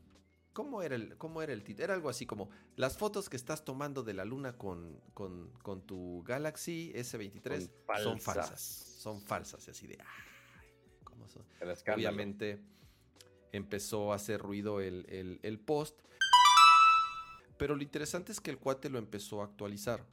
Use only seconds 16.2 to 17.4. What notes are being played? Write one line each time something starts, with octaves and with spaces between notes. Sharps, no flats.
G6
B5
D6
E6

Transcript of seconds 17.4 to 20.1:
pero lo interesante es que el cuate lo empezó a actualizar.